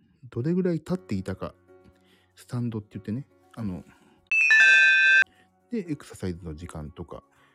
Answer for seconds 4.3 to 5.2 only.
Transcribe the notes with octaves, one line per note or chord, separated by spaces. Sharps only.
E7
D#7
A6
G6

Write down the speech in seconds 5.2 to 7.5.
で、エクササイズの時間とか、